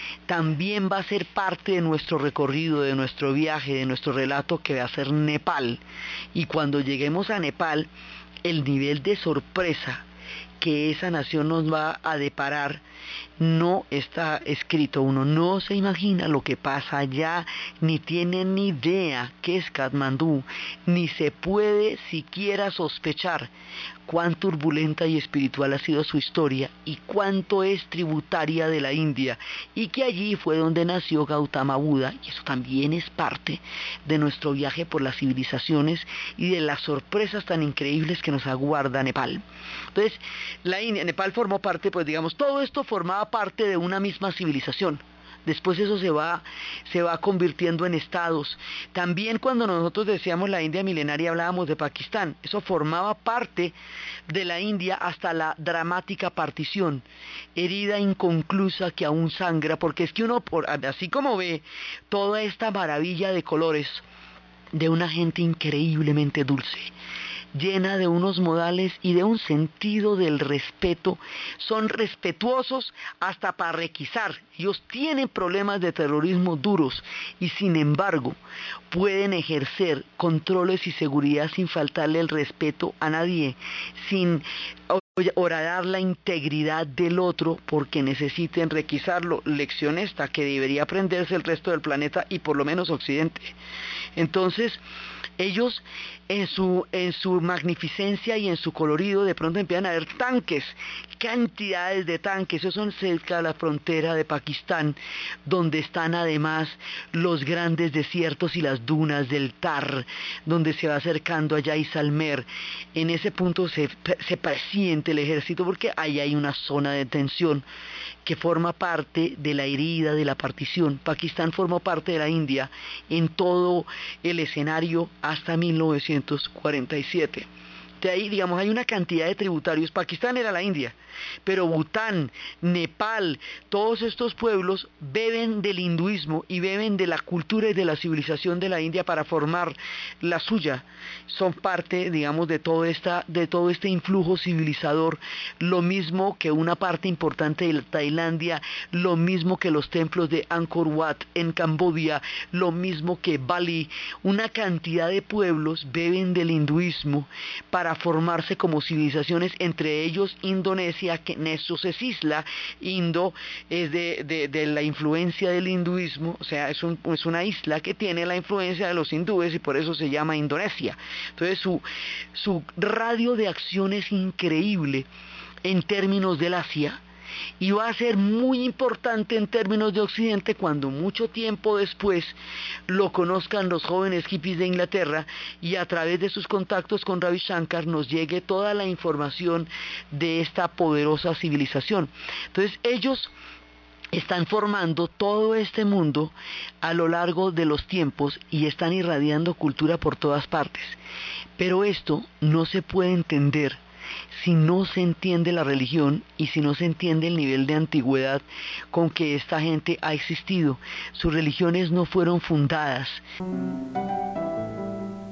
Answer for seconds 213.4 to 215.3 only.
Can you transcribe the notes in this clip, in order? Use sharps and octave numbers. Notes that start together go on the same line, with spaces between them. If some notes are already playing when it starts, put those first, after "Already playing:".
Already playing: F#3
C3
C3
G3 F#5
G5
G3
E3 E5
A2
G3
G3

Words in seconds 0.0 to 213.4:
también va a ser parte de nuestro recorrido, de nuestro viaje, de nuestro relato que va a ser Nepal. Y cuando lleguemos a Nepal, el nivel de sorpresa que esa nación nos va a deparar no está escrito, uno no se imagina lo que pasa allá, ni tiene ni idea qué es Katmandú, ni se puede siquiera sospechar cuán turbulenta y espiritual ha sido su historia y cuánto es tributaria de la India y que allí fue donde nació Gautama Buda y eso también es parte de nuestro viaje por las civilizaciones y de las sorpresas tan increíbles que nos aguarda Nepal. Entonces, la India, Nepal formó parte, pues digamos, todo esto formaba parte de una misma civilización. Después eso se va, se va convirtiendo en estados. También cuando nosotros decíamos la India milenaria hablábamos de Pakistán. Eso formaba parte de la India hasta la dramática partición. Herida inconclusa que aún sangra, porque es que uno, así como ve toda esta maravilla de colores de una gente increíblemente dulce llena de unos modales y de un sentido del respeto. Son respetuosos hasta para requisar. Ellos tienen problemas de terrorismo duros y sin embargo pueden ejercer controles y seguridad sin faltarle el respeto a nadie, sin orar la integridad del otro porque necesiten requisarlo. Lección esta que debería aprenderse el resto del planeta y por lo menos Occidente. Entonces, ellos en su, en su magnificencia y en su colorido de pronto empiezan a ver tanques, cantidades de tanques, esos son cerca de la frontera de Pakistán, donde están además los grandes desiertos y las dunas del Tar, donde se va acercando allá Isalmer. En ese punto se, se presiente el ejército porque ahí hay una zona de tensión que forma parte de la herida de la partición. Pakistán formó parte de la India en todo el escenario hasta 1947 de ahí, digamos, hay una cantidad de tributarios. Pakistán era la India, pero Bután, Nepal, todos estos pueblos beben del hinduismo y beben de la cultura y de la civilización de la India para formar la suya. Son parte, digamos, de todo, esta, de todo este influjo civilizador, lo mismo que una parte importante de Tailandia, lo mismo que los templos de Angkor Wat en Camboya, lo mismo que Bali. Una cantidad de pueblos beben del hinduismo para formarse como civilizaciones, entre ellos Indonesia, que Nessus es isla, Indo es de, la influencia del hinduismo, o sea, es, es una isla que tiene la influencia de los hindúes y por eso se llama Indonesia. Entonces su, su radio de acción es increíble en términos del Asia y va a ser muy importante en términos de Occidente cuando mucho tiempo después lo conozcan los jóvenes hippies de Inglaterra y a través de sus contactos con Ravi Shankar nos llegue toda la información de esta poderosa civilización. Entonces ellos están formando todo este mundo a lo largo de los tiempos y están irradiando cultura por todas partes. Pero esto no se puede entender si no se entiende la religión y si no se entiende el nivel de antigüedad con que esta gente ha existido. Sus religiones no fueron fundadas,